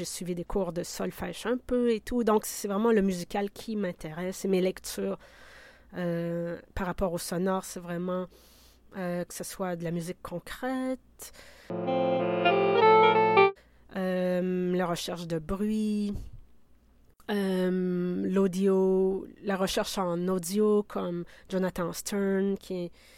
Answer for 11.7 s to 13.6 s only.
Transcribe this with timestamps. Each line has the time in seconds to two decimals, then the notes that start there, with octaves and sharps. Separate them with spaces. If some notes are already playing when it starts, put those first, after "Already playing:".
Already playing: A2 F3
11.85 C4
12.17 A2 F3
12.43 F4
12.49 G4
12.74 A#4
12.81 A2 F3 A4
13.03 A#4
13.13 A4
13.36 G4